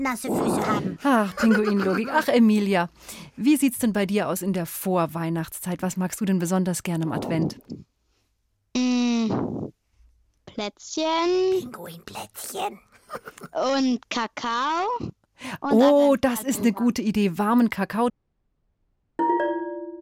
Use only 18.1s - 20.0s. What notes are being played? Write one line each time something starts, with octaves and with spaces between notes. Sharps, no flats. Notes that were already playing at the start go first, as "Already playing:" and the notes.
E4
F4
D5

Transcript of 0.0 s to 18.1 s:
nasse Füße haben. Ach, Pinguinlogik. Ach, Emilia, wie sieht's denn bei dir aus in der Vorweihnachtszeit? Was magst du denn besonders gerne im Advent? mm, Plätzchen Pinguinplätzchen. Und Kakao. Und Oh, das ist eine gute Idee, warmen Kakao